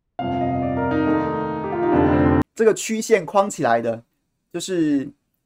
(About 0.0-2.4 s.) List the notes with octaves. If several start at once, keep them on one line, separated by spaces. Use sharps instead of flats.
G1 F2 C3 F5
D#5
D5
A#4
D#4
D#2 D#3 A3
G4
F4
D#4
F1 F2 D3 A3 D4
C4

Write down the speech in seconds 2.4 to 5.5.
这个曲线框起来的，就是